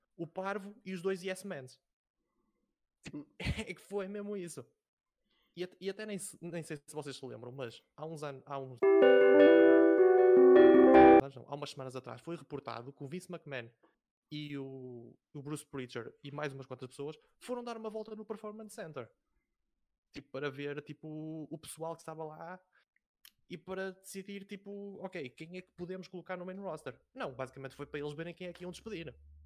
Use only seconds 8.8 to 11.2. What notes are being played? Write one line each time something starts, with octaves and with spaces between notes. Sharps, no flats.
E4 G4
C4 B4 D5
C4 G4
D4
B4 D5
E4
G4
B4 D5
F#4 G4
B4 D5
C4
E4 G4 D5 G5
C4 F#4
C5
E4 G4 D5 G5
B4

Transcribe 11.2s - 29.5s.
anos, não, há umas semanas atrás, foi reportado que o Vince McMahon e o, o Bruce Preacher e mais umas quantas pessoas foram dar uma volta no Performance Center. Tipo, para ver tipo, o pessoal que estava lá e para decidir, tipo, ok, quem é que podemos colocar no main roster? Não, basicamente foi para eles verem quem é que iam despedir.